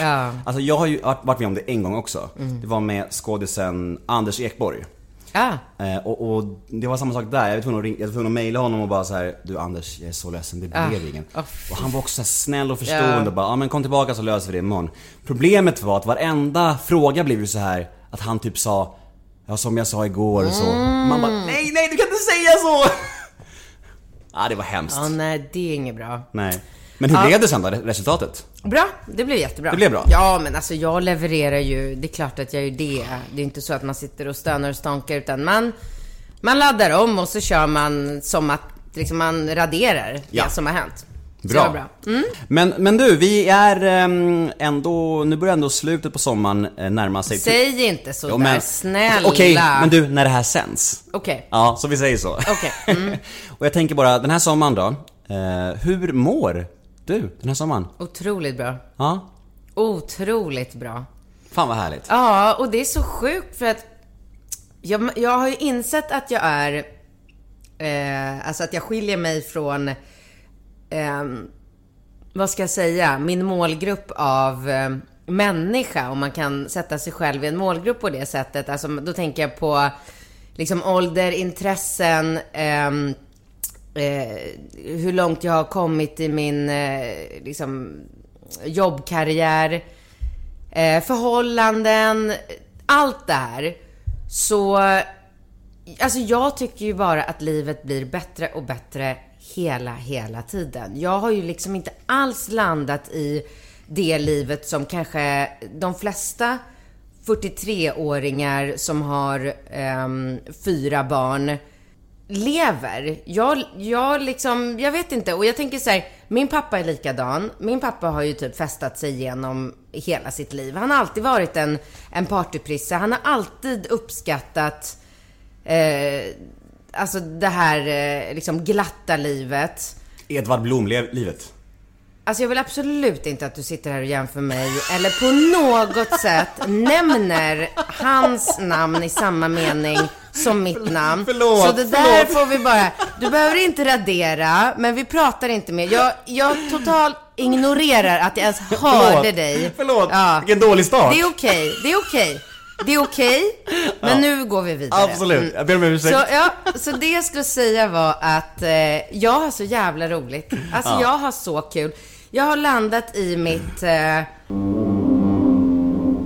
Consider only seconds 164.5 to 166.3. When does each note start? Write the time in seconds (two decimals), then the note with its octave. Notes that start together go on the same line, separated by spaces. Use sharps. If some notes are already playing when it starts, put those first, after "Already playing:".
Already playing: G2
164.72 A2
164.84 G2
165.01 F2
165.20 G2
165.38 F2
165.91 G2
165.98 F2